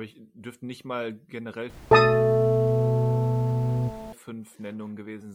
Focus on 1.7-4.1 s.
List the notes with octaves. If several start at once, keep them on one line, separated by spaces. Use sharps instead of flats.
B2 A3 A4 A5 D#6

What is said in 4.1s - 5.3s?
fünf Nennungen gewesen